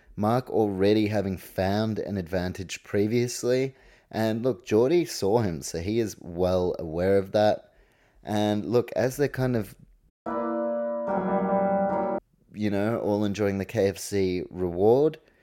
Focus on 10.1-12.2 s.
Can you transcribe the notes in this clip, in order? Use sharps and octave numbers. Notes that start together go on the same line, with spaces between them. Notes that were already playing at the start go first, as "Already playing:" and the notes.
A#3 E4 B4 D5
G3 C#4 F#4 A#4
F#3
G3
G3
G3
F#3 G3 A#3 E4 A#4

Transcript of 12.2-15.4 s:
you know, all enjoying the KFC reward,